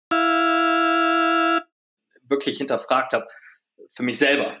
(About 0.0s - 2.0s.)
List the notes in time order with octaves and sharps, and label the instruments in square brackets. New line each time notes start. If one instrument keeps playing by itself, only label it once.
[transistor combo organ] E4 F5